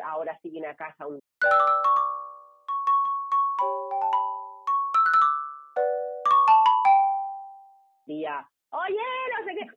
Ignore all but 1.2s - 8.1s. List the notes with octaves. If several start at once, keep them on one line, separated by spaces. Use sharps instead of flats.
B4 D5 G5 F#6
E6
D6
E6
C#6
D6
C#6
C#6
C#6
C#6
G4 C#5 G5 B5
G5
A5
B5
C#6
E6
F#6
E6
D6
B4 D5 F#5
D6
C#6
A5
B5
G5